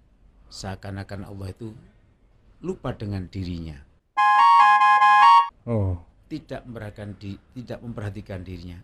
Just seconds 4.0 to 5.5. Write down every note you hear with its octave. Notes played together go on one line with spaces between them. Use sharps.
G#5 C6
A#5 C#6
G#5 C6
G#5 C6
G#5 C6
A#5 C#6